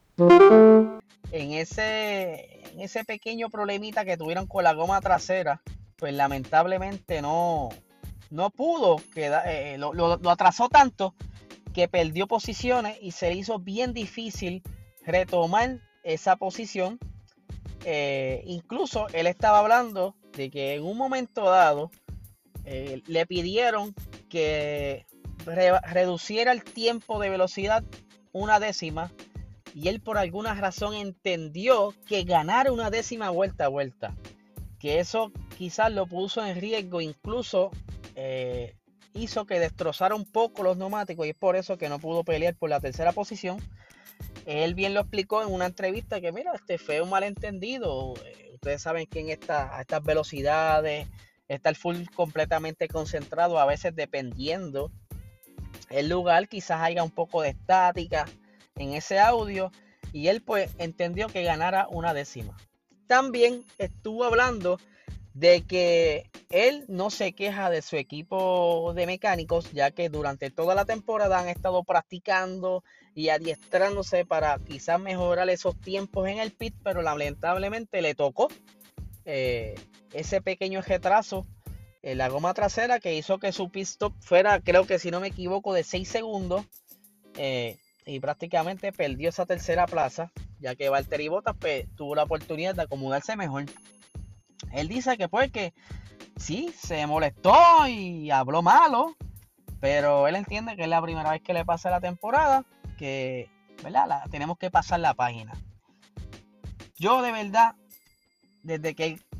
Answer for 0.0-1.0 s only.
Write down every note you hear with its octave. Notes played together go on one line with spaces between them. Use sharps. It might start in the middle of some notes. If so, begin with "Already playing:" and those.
F3
F4
G4
A3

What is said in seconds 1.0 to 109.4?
en ese ese pequeño problemita que tuvieron con la goma trasera, pues lamentablemente no, no pudo, quedar, eh, lo, atrasó tanto que perdió posiciones y se hizo bien difícil retomar esa posición. Eh, incluso él estaba hablando de que en un momento dado eh, le pidieron que reduciera el tiempo de velocidad una décima y él por alguna razón entendió que ganar una décima vuelta a vuelta, que eso quizás lo puso en riesgo, incluso eh, hizo que destrozara un poco los neumáticos y es por eso que no pudo pelear por la tercera posición. Él bien lo explicó en una entrevista que mira, este fue un malentendido. Eh, ustedes saben que en a estas velocidades está el full completamente concentrado, a veces dependiendo el lugar, quizás haya un poco de estática en ese audio y él pues entendió que ganara una décima. También estuvo hablando de que él no se queja de su equipo de mecánicos, ya que durante toda la temporada han estado practicando y adiestrándose para quizás mejorar esos tiempos en el pit, pero lamentablemente le tocó eh, ese pequeño retraso en la goma trasera que hizo que su pit stop fuera, creo que si no me equivoco, de 6 segundos. Eh, y prácticamente perdió esa tercera plaza, ya que Valtteri Bottas pues, tuvo la oportunidad de acomodarse mejor. Él dice que pues que sí, se molestó y habló malo, pero él entiende que es la primera vez que le pasa la temporada, que ¿verdad? tenemos que pasar la página. Yo de verdad, desde que